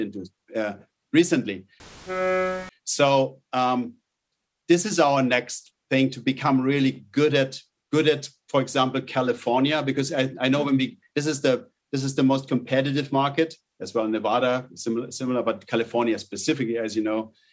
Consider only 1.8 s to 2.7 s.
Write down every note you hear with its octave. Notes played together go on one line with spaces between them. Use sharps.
F#3